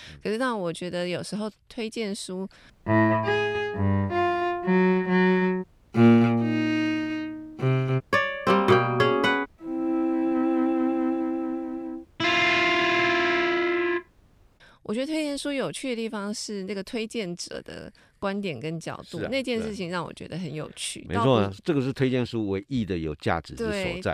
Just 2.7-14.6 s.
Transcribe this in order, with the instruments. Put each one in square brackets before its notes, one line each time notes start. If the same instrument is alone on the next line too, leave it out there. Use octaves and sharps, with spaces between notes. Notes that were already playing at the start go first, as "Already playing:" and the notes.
[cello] A2
G#4
G2
F4
F#3
F#3
[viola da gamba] A#2
D#4
C3
[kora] C#5 D5
G3 A#3 C4
B2 A#3 G5
C#4 G#4
B4 F#5
[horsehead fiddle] C4 E4
[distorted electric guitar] E4 F4